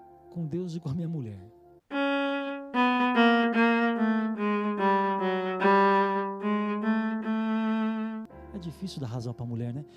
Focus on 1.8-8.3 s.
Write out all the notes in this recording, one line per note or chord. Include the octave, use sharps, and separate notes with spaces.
C#4
B3
A#3
A#3
A3
G#3
G3
F#3
G3
G#3
A3
A3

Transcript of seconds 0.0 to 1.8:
com Deus e com a minha mulher.